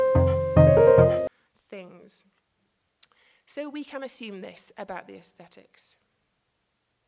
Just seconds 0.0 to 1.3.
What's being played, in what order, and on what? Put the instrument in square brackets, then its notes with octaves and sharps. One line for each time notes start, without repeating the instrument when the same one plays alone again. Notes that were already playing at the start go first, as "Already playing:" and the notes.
Already playing: [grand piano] C5
[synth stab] F2 C3 D#3
[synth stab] F2 C3 D#3 [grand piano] D#5
[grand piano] C#5
A#4
C5
[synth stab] F2 C3 F3 [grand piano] D#5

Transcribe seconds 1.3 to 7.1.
things. So we can assume this about the ascetics.